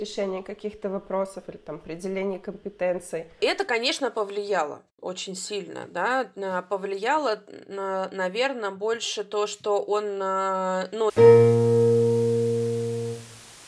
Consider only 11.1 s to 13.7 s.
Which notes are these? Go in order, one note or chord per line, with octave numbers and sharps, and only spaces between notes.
A#2 A#4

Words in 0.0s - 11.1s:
решении каких-то вопросов или там при делении компетенций? Это, конечно, повлияло очень сильно, да, повлияло, наверное, больше то, что он, ну,